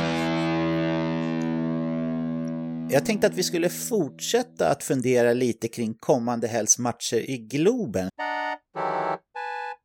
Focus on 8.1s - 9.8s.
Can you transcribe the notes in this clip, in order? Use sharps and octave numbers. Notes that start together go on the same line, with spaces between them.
D4 D5 D#5 F#5 A#5
D#3 E3 F#3 E4 G4 A4
B4 G#5 A5